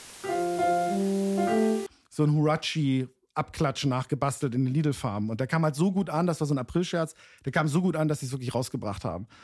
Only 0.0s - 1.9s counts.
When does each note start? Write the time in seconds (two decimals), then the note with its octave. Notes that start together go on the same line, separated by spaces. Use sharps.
0.24 G4
0.29 F3 F4
0.59 F3 F4
0.88 G3
1.38 F4
1.47 A3 G4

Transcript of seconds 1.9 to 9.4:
so ein Hurachi Abklatschen nachgebastelt in den Lidl-Farmen. Und der kam halt so gut an, das war so ein Aprilscherz, der kam so gut an, dass sie es wirklich rausgebracht haben.